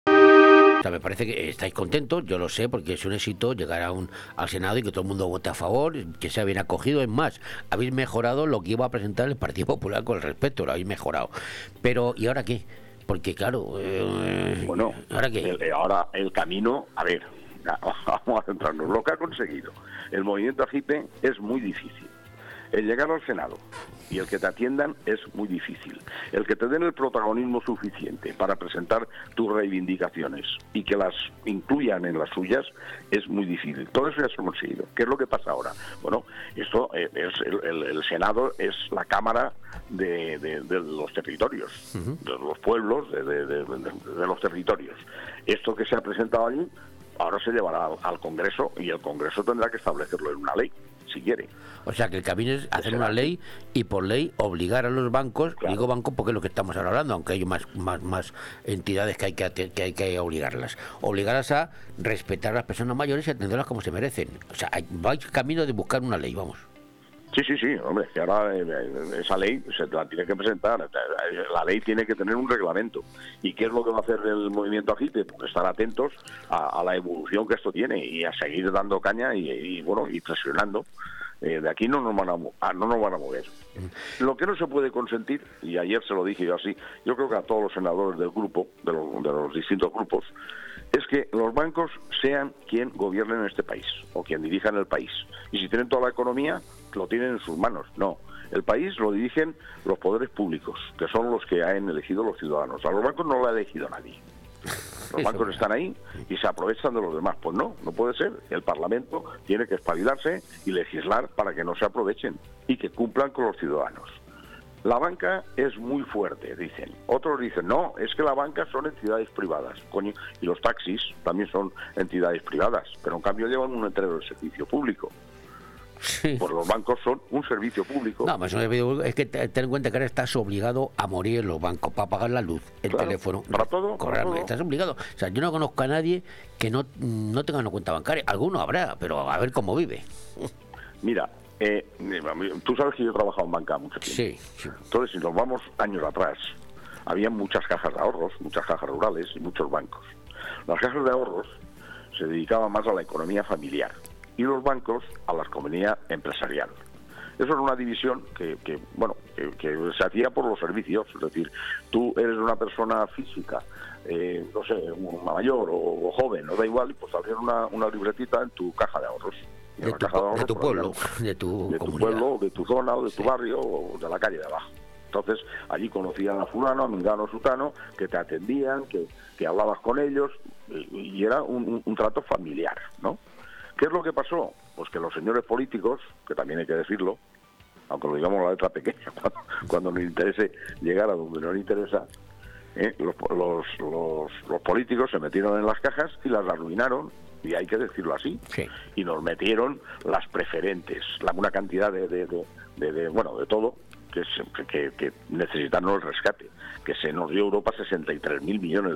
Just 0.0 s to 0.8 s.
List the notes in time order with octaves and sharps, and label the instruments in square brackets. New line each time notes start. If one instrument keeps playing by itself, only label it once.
[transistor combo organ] D#4 G4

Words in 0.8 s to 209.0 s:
sea, me parece que estáis contentos, yo lo sé, porque es un éxito llegar a un, al Senado y que todo el mundo vote a favor, que sea bien acogido. Es más, habéis mejorado lo que iba a presentar el Partido Popular con el respecto, lo habéis mejorado. Pero, ¿y ahora qué? Porque claro, eh, Bueno, ¿ahora qué? el, ahora el camino, a ver, vamos a centrarnos. Lo que ha conseguido el movimiento AGIPE es muy difícil. El llegar al Senado y el que te atiendan es muy difícil. El que te den el protagonismo suficiente para presentar tus reivindicaciones y que las incluyan en las suyas es muy difícil. Todo eso ya se ha conseguido. ¿Qué es lo que pasa ahora? Bueno, esto eh, es el, el- el Senado es la Cámara de, de- de los territorios, de los pueblos, de, los territorios. Esto que se ha presentado allí ahora se llevará al, al Congreso y el Congreso tendrá que establecerlo en una ley, si quiere. O sea, que el camino es hacer una ley y por ley obligar a los bancos, digo bancos porque es lo que estamos ahora hablando, aunque hay más, más, más entidades que hay que, que hay que obligarlas, obligarlas a respetar a las personas mayores y atenderlas como se merecen. O sea, hay, vais camino de buscar una ley, vamos. Sí, sí, sí, hombre, que ahora eh, eh, esa ley se la tiene que presentar. La ley tiene que tener un reglamento. ¿Y qué es lo que va a hacer el movimiento AGIPE? Pues estar atentos a, la evolución que esto tiene y a seguir dando caña y, bueno, y presionando. Eh, de aquí no nos, van a, mo- a- no nos van a mover. Lo que no se puede consentir, y ayer se lo dije yo así, yo creo que a todos los senadores del grupo, de los, de los distintos grupos, es que los bancos sean quien gobiernen este país o quien dirijan el país. Y si tienen toda la economía, lo tienen en sus manos. No, el país lo dirigen los poderes públicos, que son los que han elegido los ciudadanos. A los bancos no lo ha elegido nadie. Los bancos están ahí y se aprovechan de los demás. Pues no, no puede ser. El Parlamento tiene que espabilarse y legislar para que no se aprovechen y que cumplan con los ciudadanos. La banca es muy fuerte, dicen. Otros dicen, no, es que la banca son entidades privadas. Coño, y los taxis también son entidades privadas, pero en cambio llevan un letrero de servicio público. Pues los bancos son un servicio público. No, menos, es que te- ten en cuenta que ahora estás obligado a morir en los bancos para pagar la luz, el Claro, teléfono. para todo, para todo. Estás obligado. O sea, yo no conozco a nadie que no, no tenga una cuenta bancaria. Alguno habrá, pero a ver cómo vive. Mira, eh, tú sabes que yo he trabajado en banca mucho tiempo. Entonces, si nos vamos años atrás, había muchas cajas de ahorros, muchas cajas rurales y muchos bancos. Las cajas de ahorros se dedicaban más a la economía familiar y los bancos a la economía empresarial. Eso era una división que, que, bueno, que, que se hacía por los servicios, es decir, tú eres una persona física, eh, no sé, un mayor o, o joven, no da igual, y pues abrir una, una libretita en tu caja de ahorros. De tu, de pueblo, de tu de tu pueblo, de tu zona, o de tu barrio, o de la calle de abajo. Entonces, allí conocían a fulano, a mingano, sutano, que te atendían, que, que hablabas con ellos, y, era un, un- un trato familiar, ¿no? ¿Qué es lo que pasó? Pues que los señores políticos, que también hay que decirlo, aunque lo digamos la letra pequeña, cuando, cuando nos interese llegar a donde nos interesa, ¿eh? los, los, los, los políticos se metieron en las cajas y las arruinaron, y hay que decirlo así, y nos metieron las preferentes, la, una cantidad de, de, de- de- de, bueno, de todo, que, que, que necesitaron el rescate, que se nos dio Europa 63 mil millones